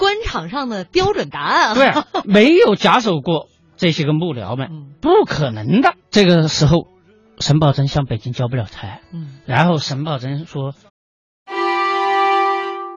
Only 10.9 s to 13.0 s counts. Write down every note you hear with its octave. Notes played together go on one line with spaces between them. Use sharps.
F4 G4 B5